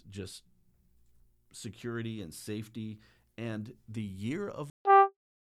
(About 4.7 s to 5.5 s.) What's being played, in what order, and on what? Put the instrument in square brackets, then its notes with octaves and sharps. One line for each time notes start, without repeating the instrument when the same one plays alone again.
[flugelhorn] G4